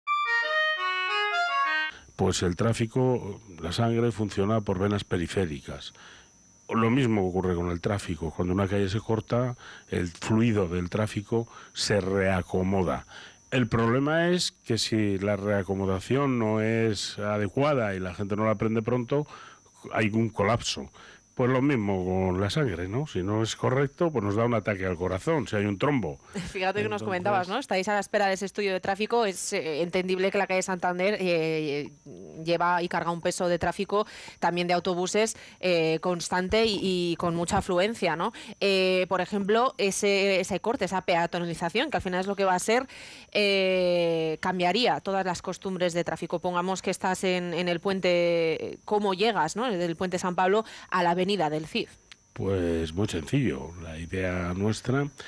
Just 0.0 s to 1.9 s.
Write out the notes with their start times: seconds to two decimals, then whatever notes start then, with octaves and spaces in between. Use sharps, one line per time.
0.07 D6
0.26 A#4
0.43 D#5
0.78 F#4
1.08 G#4
1.32 F5
1.49 C#5
1.65 D#4